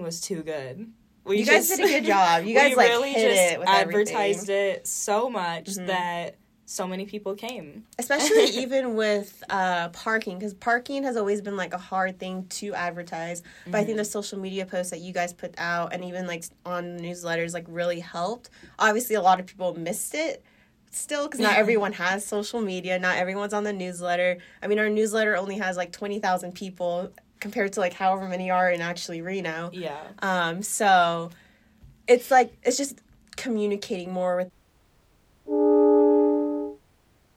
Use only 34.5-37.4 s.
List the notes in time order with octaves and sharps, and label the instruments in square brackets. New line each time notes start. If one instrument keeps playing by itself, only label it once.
[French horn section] D4 G#4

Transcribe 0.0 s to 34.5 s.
was too good. We You guys did a good job. You guys, we like, really hit just it with advertised everything. it so much Mhm. that so many people came. Especially even with uh, parking, because parking has always been like a hard thing to advertise. But I think the social media posts that you guys put out and even like on newsletters like really helped. Obviously, a lot of people missed it still because not everyone has social media. Not everyone's on the newsletter. I mean, our newsletter only has like 20,000 people compared to like however many are in actually Reno. Yeah. Um, so it's like it's just communicating more with